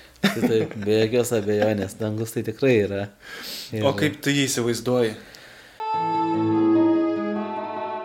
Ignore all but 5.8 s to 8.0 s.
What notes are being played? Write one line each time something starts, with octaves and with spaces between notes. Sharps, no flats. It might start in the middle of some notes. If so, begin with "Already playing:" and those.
Already playing: A4
E3
E3
A2
B3 G#4
D#4
D#4
G#3
A3 F#4
D#4
F#4